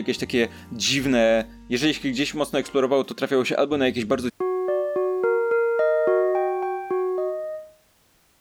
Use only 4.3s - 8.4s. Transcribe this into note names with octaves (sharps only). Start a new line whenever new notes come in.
F#4
D5
F#4
A#4
A#4
D#5
F#4
G5
G5
F#4
D#5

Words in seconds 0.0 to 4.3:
jakieś takie dziwne, jeżeli się gdzieś mocno eksplorowało, to trafiało się albo na jakieś bardzo